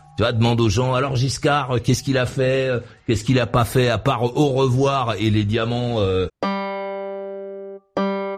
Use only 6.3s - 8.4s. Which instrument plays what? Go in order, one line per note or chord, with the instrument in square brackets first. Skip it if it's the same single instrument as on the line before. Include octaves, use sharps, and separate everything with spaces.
[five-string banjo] G3
G3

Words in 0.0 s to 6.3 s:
Tu vois, demande aux gens, alors Giscard, qu'est-ce qu'il a fait, qu'est-ce qu'il a pas fait, à part au revoir et les diamants